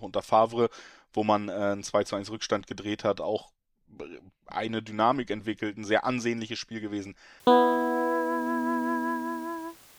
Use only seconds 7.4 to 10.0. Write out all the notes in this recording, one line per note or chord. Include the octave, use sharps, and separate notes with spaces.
B3 E4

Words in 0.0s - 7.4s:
unter Favre, wo man äh, einen 2-1 Rückstand gedreht hat. Auch eine Dynamik entwickelt, ein sehr ansehnliches Spiel gewesen.